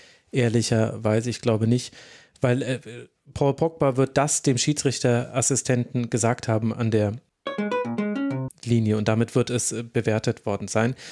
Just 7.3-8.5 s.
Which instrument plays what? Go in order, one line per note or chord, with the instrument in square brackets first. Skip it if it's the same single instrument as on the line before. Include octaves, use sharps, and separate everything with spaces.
[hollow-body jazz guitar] C#5
G#3
B4
A#2
G#3
C#4
C3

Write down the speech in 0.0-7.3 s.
Ehrlicherweise, ich glaube nicht, weil äh, Paul Pogba wird das dem Schiedsrichterassistenten gesagt haben an der